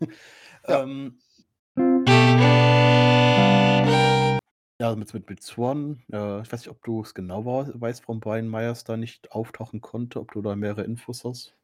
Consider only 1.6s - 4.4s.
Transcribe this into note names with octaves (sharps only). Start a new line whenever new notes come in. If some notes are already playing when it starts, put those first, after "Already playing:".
C4 F4
B2 A3 G4
B3 D4
C2 G3 F5
A#4 G5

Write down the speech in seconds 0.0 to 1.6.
Ja. ähm,